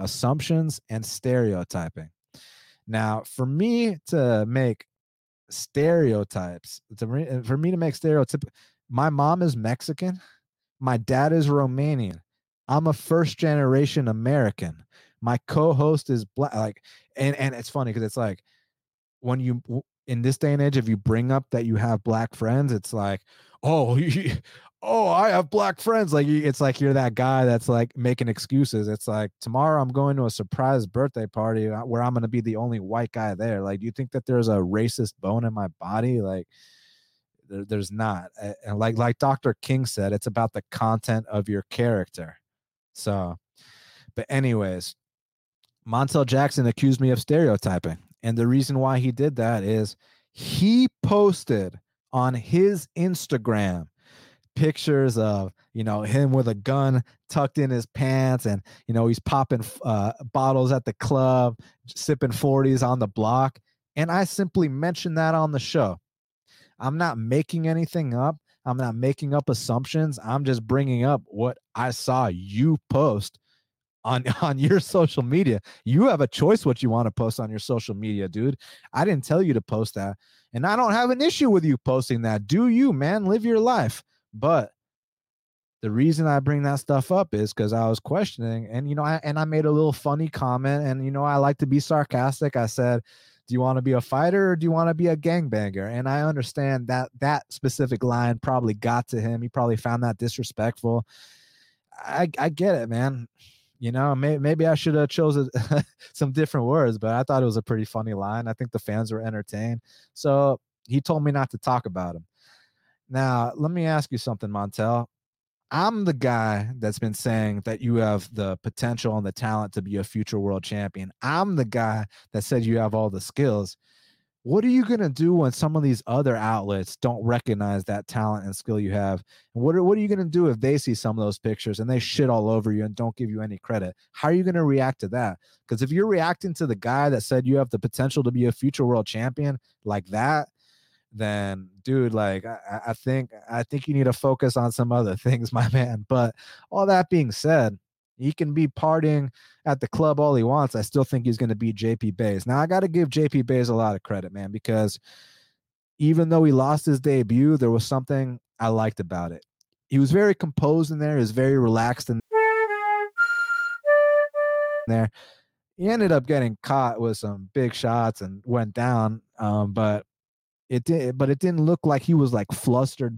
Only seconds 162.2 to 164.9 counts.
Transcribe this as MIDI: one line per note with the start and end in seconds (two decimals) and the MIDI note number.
162.32 162.66 69
162.66 163.03 68
163.18 163.73 89
163.85 164.25 74
164.34 164.81 74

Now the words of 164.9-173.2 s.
there he ended up getting caught with some big shots and went down um, but it did, but it didn't look like he was like flustered